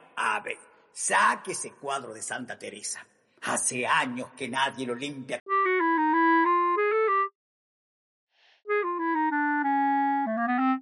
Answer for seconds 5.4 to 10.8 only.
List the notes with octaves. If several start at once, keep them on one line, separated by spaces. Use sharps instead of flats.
G4
F#4
E4
D#4
E4
F4
G#4
A4
G4
G#4
F4
E4
D#4
D4
C#4
A3
A#3
B3
C4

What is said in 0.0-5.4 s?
a ver, saque ese cuadro de Santa Teresa. Hace años que nadie lo limpia